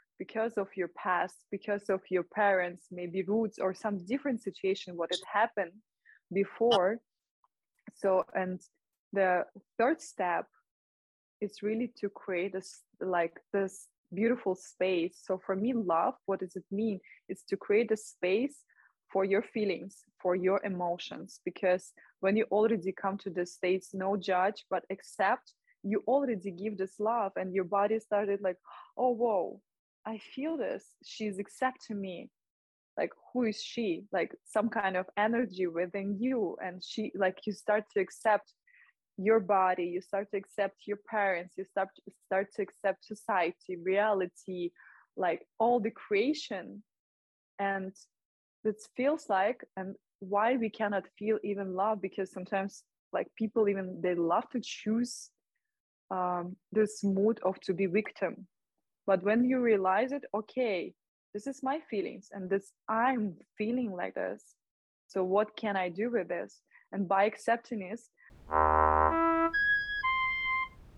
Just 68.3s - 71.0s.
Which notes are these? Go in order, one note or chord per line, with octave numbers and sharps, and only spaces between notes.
D#2
E4
G#6
C6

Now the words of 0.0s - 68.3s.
because of your past because of your parents maybe roots or some different situation what had happened before. So and the third step is really to create this like this beautiful space. So for me love what does it mean? It's to create a space for your feelings for your emotions because when you already come to the states no judge but accept you already give this love and your body started like oh whoa i feel this. She's accepting me. Like who is she? Like some kind of energy within you and she like you start to accept your body you start to accept your parents you start to, start to accept society reality like all the creation. And it feels like and why we cannot feel even love because sometimes like people even they love to choose um, this mood of to be victim. But when you realize it okay this is my feelings and this i'm feeling like this so what can i do with this? And by accepting this